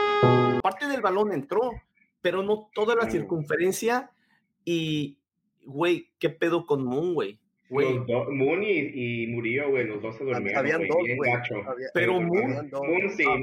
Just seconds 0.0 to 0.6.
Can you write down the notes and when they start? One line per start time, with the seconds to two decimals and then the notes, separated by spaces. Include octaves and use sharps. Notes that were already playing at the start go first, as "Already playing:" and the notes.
Already playing: G#4
0.23 B2